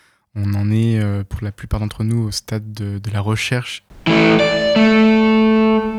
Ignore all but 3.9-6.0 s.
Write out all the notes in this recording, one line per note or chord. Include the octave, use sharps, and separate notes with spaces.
E3 A3
D5
A3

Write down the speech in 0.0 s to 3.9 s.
On en est, euh, pour la plupart d'entre nous, au stade de, la recherche.